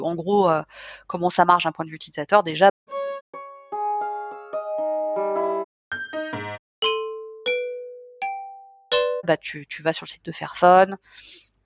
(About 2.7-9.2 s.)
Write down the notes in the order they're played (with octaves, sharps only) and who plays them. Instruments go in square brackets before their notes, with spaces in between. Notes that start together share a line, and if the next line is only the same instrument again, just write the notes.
[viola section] C#5
[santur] C#5
G#4
F5
E6
D#5
D#4
G3
E4
[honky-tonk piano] G6
D#4
G#2
[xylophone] A4 C6 D#7
B4 D7
G5
B4 D5 C6 E7